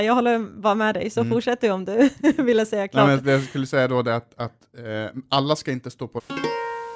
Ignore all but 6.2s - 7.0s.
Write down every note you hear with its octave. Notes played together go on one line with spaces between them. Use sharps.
C#4
C5
A#4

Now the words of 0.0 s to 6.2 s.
Jag håller bara med dig, så Mm. fortsätt du om du ville säga Nej, klart. men det jag skulle säga då är att, att eh, alla ska inte stå på